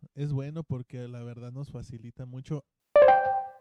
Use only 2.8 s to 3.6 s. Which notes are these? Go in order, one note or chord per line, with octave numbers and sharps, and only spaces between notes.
D5
C5
G5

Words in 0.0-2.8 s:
es bueno porque la verdad nos facilita mucho.